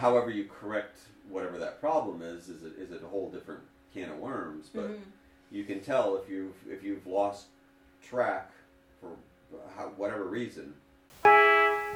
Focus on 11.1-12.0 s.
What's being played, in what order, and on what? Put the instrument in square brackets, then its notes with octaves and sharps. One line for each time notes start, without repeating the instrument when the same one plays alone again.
[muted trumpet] E4 [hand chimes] G#4 [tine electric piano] G#5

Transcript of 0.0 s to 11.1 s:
However, you correct whatever that problem is, is it is it a whole different can of worms. But Mhm. you can tell if you've if you've lost track for how, whatever reason,